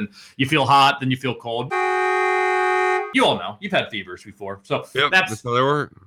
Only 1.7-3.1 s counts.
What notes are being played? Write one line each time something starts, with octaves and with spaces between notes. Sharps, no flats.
F#4 G#4 G5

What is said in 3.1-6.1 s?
You all know you've had fevers before, so Yep, that's that's how they work.